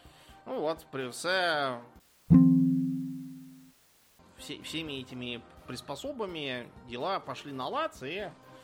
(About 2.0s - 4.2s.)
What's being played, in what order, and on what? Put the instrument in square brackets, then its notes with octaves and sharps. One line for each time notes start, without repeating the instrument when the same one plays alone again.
[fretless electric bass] D#3 F3 B3 C4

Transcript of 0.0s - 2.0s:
Ну вот, при, с